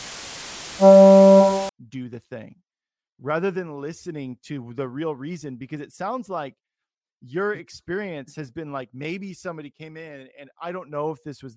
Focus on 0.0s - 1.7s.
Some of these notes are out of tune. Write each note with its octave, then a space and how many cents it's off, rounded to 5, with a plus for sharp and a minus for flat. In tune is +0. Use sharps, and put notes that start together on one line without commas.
G3 -15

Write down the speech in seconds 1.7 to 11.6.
do the thing rather than listening to the real reason because it sounds like your mm. experience has been like maybe somebody came in and I don't know if this was